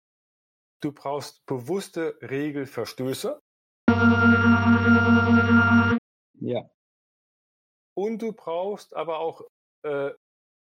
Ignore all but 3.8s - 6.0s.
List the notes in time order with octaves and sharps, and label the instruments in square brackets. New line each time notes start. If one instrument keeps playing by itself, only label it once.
[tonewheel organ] G2 F6 [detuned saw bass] A#3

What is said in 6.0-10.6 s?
Ja. Und du brauchst aber auch, äh,